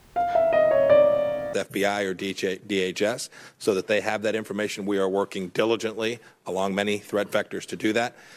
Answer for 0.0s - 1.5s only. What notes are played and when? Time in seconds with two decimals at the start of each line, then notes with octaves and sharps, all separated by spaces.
0.16 F5
0.35 E5
0.53 D#5
0.71 C#5
0.90 D5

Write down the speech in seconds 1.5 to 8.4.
FBI or DHS, so that they have that information. We are working diligently along many threat vectors to do that.